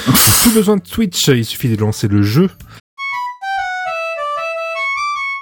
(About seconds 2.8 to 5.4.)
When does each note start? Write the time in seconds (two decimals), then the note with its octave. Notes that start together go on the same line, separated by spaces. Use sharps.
2.98 C#6
3.12 B5
3.42 G5
3.57 F#5
3.86 E5
4.17 D5
4.37 E5
4.56 E5
4.75 C#6
4.96 D6
5.15 C#6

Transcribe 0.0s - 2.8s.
Tout besoin de Twitch, il suffit de lancer le jeu.